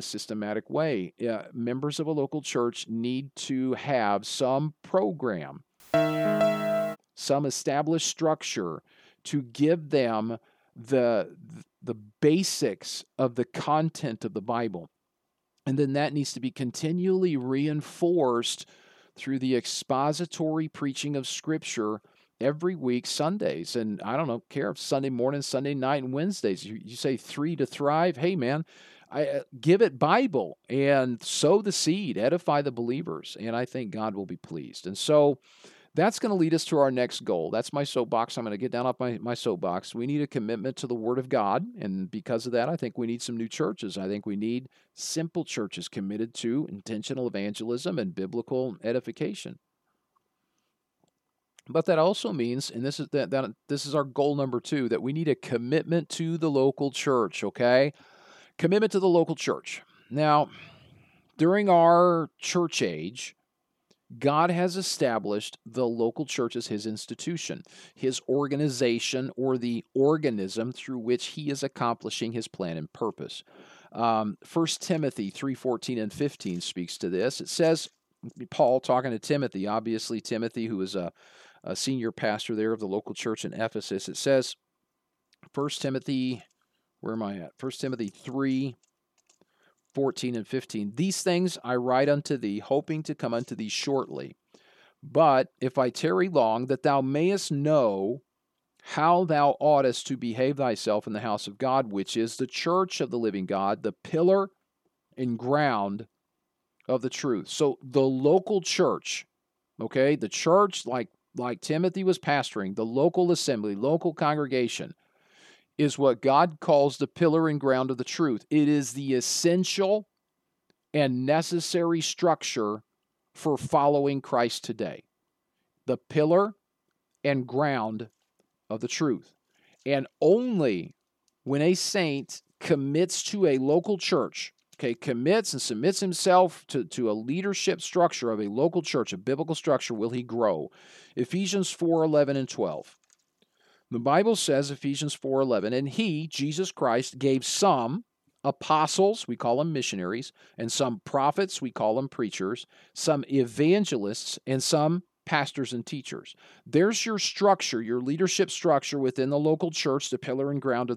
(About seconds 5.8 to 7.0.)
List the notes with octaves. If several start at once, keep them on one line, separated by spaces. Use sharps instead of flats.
D#3 E5
G#3
E5